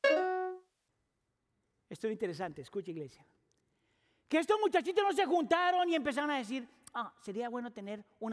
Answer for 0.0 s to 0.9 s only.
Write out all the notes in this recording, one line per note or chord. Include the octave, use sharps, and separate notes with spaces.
C#5
D#4
F#4